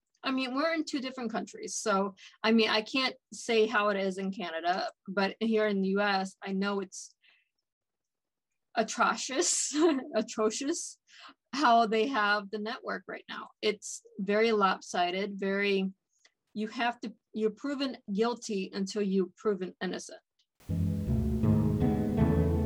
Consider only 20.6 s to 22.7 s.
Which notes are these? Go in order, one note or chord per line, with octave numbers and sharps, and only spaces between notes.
F#2 E3 G#3
C#2 B2 A3
G#2 D#3 A3
D#2 C#3 G#3 B3
E2 C#3 E3 A3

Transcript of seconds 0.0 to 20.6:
I mean we're in two different countries so i mean i can't say how it is in canada but here in the us i know it's atrocious atrocious how they have the network right now. It's very lopsided very you have to you're proven guilty until you're proven innocent.